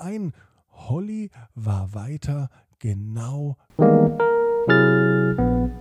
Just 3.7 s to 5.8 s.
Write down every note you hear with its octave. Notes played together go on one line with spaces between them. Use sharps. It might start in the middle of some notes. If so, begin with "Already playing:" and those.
D#3 E3 G3 G#3 A#3 B3
A#4
C3 F#3 E4 G#4 F6 A6
A#1 B3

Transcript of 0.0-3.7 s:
ein. Holly war weiter genau